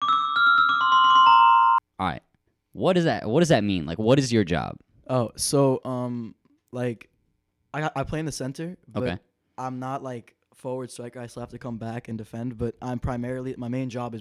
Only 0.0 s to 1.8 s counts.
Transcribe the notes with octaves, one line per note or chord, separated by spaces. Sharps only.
D6
E6
D6
F6
E6
E6
D6
C6
C6
C6
D6
C6
A#5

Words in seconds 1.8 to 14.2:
All right. What does that? What does that mean? Like, what is your job? Oh, so um, like, I I play in the center, but Okay. I'm not like forward striker. I still have to come back and defend, but I'm primarily my main job is